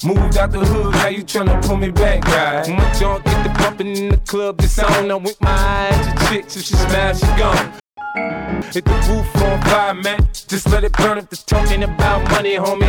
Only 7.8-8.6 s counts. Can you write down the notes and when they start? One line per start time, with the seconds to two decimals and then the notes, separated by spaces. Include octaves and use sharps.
7.97 G#5 F6
8.14 G2 A#3 E5 F#5 C#7
8.30 C2 E3
8.48 B1 G2 F3 G#3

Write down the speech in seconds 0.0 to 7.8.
Moved out the hood, now you tryna pull me back, right? My junk get the bumping in the club, it's on. I'm with my eyes to chicks, if she smash, she gone.